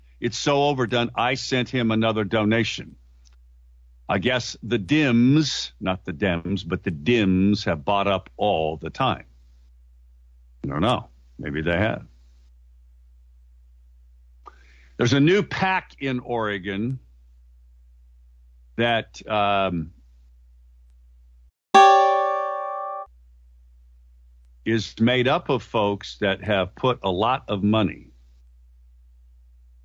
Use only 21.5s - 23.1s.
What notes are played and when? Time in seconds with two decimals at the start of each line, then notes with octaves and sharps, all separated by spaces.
21.74 G4 C#5 D5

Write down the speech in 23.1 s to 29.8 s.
is made up of folks that have put a lot of money